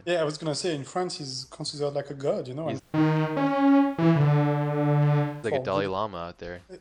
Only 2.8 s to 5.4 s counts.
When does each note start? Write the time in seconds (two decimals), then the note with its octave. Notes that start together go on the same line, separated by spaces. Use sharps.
2.94 D#3
3.37 C#4
3.98 E3
4.16 D3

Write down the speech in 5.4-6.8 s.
like a Dalai good, Lama out there.